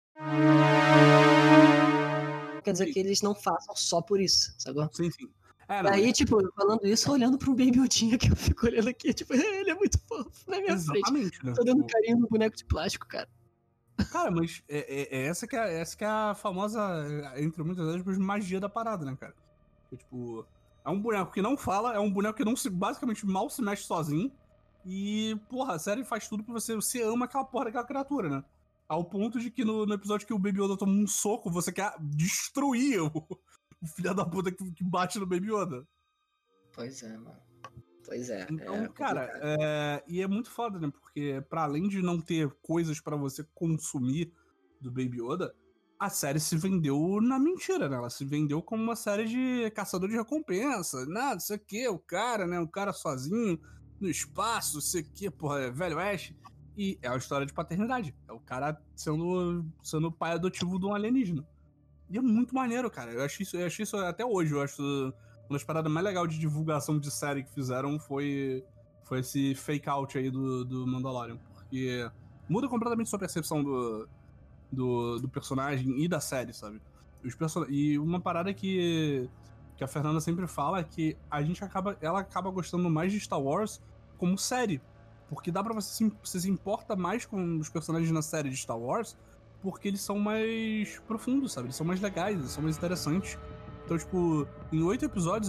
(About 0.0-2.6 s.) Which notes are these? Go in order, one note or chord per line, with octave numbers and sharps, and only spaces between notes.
D3 D#4